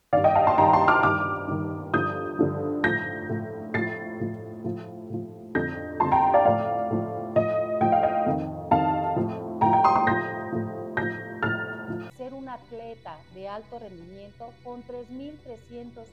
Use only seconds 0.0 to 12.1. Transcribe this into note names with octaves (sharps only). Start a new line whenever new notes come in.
G2 D#3 D5 F5
D#5 G5
F5 A5
A5 C6
G2 D#3 G5 A#5
A5 C6
D6 F6
G2 D#3 D6 F6
G2 D#3
G2 D3 F3 D#6 G6
G2 D3 F3
A2 F3 G6 A#6
A2 F3
A2 F3 A6 C7
A2 F3
A2 F3
A2 F3
F2 D3 F3 G6 A#6
F2 D3 F3 A5 C6
G5 A#5
D5 F5
A2 F3 D5 F5
A2 F3
A2 F3 D#5
A2 F3 G5
F5
D#5 G5
F2 D#3
F2 D#3 F5 A5
A2 F3
A2 F3 G5 A#5
G5 A#5
C6 D#6
C6 D#6
A2 F3 G6 A#6
A2 F3
A2 F3 G6 A#6
A2 F3 F6 A6
A2 F3